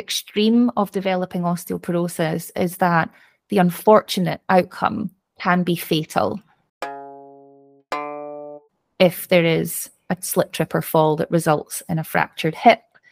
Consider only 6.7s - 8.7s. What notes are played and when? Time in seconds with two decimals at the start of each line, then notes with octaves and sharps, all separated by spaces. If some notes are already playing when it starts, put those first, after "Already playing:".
6.82 C#3
7.92 D3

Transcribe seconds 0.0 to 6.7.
extreme of developing osteoporosis is that the unfortunate outcome can be fatal